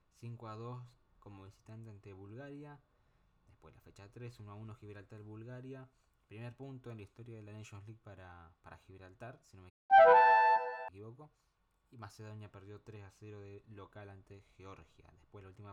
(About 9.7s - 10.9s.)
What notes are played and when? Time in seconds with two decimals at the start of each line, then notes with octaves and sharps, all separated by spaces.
9.92 G5
9.99 E5
10.06 B4
10.13 A5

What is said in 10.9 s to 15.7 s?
equivoco. Y Macedonia perdió 3 a 0 de local ante Georgia. Después la última